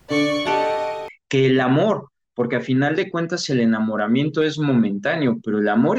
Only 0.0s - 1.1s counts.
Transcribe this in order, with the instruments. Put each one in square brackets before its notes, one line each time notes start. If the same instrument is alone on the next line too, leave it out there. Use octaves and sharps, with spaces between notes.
[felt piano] D3 [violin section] D5 C#6
[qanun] G4 A4 F#5 [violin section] D#5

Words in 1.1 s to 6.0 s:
que el amor porque a final de cuentas el enamoramiento es momentáneo, pero el amor